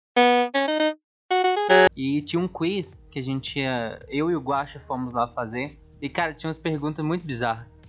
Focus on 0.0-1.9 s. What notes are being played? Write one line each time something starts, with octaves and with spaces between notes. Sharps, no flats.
B3
C#4
D#4
D#4
F#4
F#4
G#4
F#3 G#4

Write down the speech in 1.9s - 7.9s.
E tinha um quiz que a gente ia. Eu e o Guacha fomos lá fazer. E, cara, tinha umas perguntas muito bizarras.